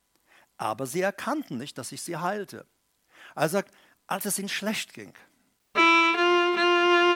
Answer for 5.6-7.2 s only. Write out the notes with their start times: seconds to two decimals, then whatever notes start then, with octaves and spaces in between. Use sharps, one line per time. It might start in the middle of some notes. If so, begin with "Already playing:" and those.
5.76 E4
6.16 F4
6.56 F4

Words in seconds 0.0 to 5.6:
Aber sie erkannten nicht, dass ich sie heilte. Er sagt, als es ihnen schlecht ging,